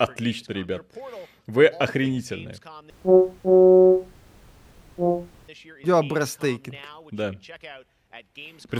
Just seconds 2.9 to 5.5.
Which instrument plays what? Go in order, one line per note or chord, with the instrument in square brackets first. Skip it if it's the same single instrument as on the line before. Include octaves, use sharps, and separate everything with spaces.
[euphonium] F#3
F#3
F3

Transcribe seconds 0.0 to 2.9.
Отлично, ребят. Вы охренительные.